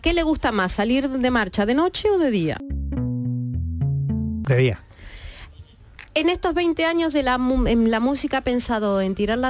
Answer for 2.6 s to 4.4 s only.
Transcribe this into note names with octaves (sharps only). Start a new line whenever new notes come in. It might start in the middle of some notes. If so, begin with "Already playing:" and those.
Already playing: C#4
C#2
C#4
B2 B3
B2
E2
C#3
E2 A3